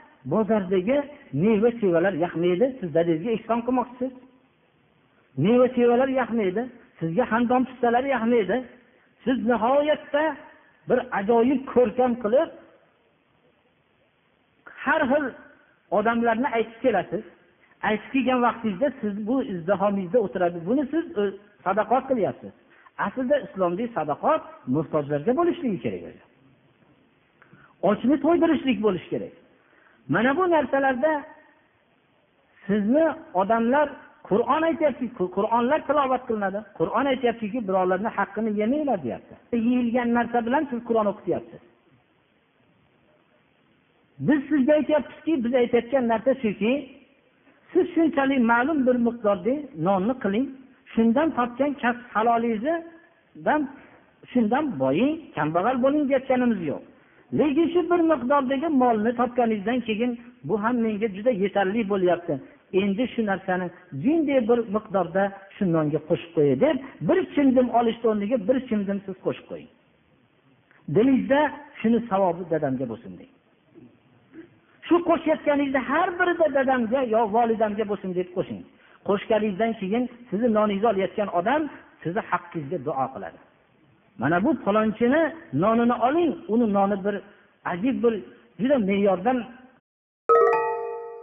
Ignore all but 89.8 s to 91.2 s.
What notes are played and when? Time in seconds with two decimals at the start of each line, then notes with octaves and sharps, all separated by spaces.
90.29 A#4
90.35 E5
90.41 G#4
90.47 F5
90.53 A5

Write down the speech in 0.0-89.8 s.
bozordagi meva chevalar yoqmaydi siz dadangizga ehson qilmoqchisiz. Meva chevalar yoqmaydi sizga handom pissalari yoqmaydi siz nihoyatda bir ajoyib ko'rkam qilib har xil odamlarni aytib kelasiz. Aytib kelgan vaqtingizda siz bu izdihomingizda o'tiradi. Buni siz sadaqot qilyapsiz. Aslida islomdagi sadaqot muhtojlarga bo'lishligi kerak o'zi ochni to'ydirishlik bo'lishi kerak. Mana bu narsalarda sizni odamlar qur'on aytyaptiki qur'onlar tilovat qilinadi. Qur'on aytyaptiki birovlarni haqqini yemanglar deyapti. E, yeyilgan narsa bilan siz qur'on o'qityapsiz. Biz sizga aytyapmizki biz aytayotgan narsa shuki siz shunchalik ma'lum bir miqdorda nonni qiling shundan topgan kasb halolingizdan shundan boying kambag'al bo'ling deyotganimiz yo'q. Lekin shu bir miqdordagi molni topganingizdan keyin bu ham menga juda yetarli bo'lyapti. Endi shu narsani jinday bir miqdorda shu nonga qo'shib qo'ying deb bir chimdim olishni o'rniga bir chimdim siz qo'shib qo'ying. Dilingizda shuni savobi dadamga bo'lsin deng. Shu qo'shayotganingizda har birida dadamga yo volidamga bo'lsin deb qo'shing. Qo'shganingizdan keyin sizni noningizni olayotgan odam sizni haqqingizga duo qiladi. Mana bu falonchini nonini oling uni noni bir ajib bir juda me'yordan